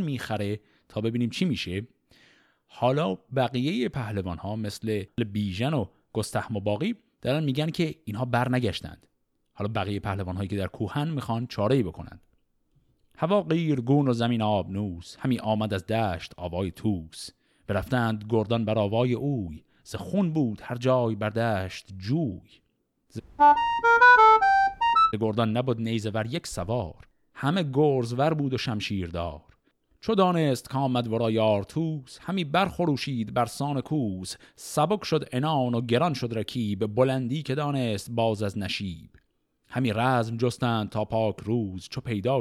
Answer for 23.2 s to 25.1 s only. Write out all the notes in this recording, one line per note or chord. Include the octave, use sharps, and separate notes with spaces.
D4
A#5
A#4
B4
A4
G5
A#5
E6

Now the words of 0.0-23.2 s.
می‌خره تا ببینیم چی میشه. حالا بقیه پهلوان ها مثل بیژن و گستهم و باقی دارن میگن که اینها برنگشتند. حالا بقیه پهلوان هایی که در کوهن می‌خوان چاره ای بکنند. هوا گون و زمین آبنوس همی آمد از دشت آوای توس برفتند گردان بر آوای اوی ز خون بود هر جای بر دشت جوی. ز